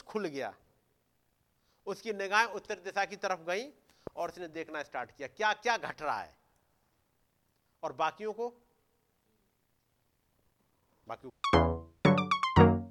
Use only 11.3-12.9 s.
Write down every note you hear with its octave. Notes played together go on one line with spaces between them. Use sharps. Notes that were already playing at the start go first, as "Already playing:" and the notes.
C#6
E2 C#3 E3 C6
G2 D3 F#3 C#6
D6
C#6
C6
F#2 D#3 F#3 A#3 A#5